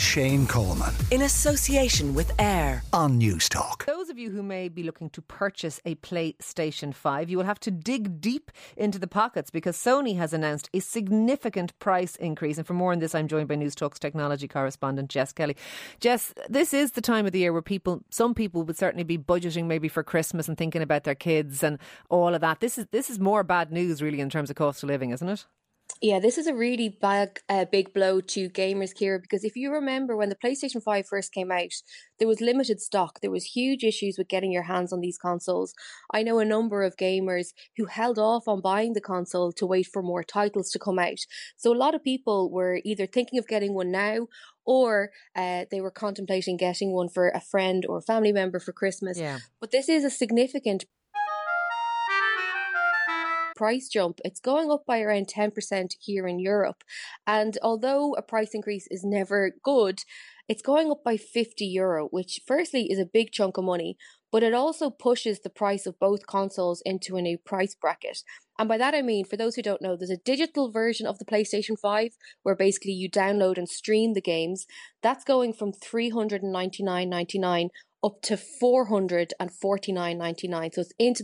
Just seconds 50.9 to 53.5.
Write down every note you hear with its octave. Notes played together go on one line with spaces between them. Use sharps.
G#5
D#5
F5
A#5
G4
A4
F#4
G5
F5
A5
E4
E5